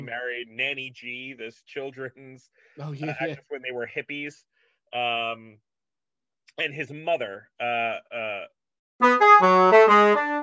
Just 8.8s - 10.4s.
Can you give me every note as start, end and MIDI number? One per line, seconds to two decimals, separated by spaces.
9.02 9.13 59
9.20 9.35 68
9.42 9.68 54
9.72 9.82 57
9.88 10.12 56
10.15 10.38 62